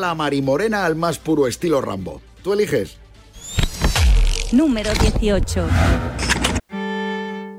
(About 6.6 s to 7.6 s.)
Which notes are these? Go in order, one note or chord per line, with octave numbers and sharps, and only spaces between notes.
G3 A4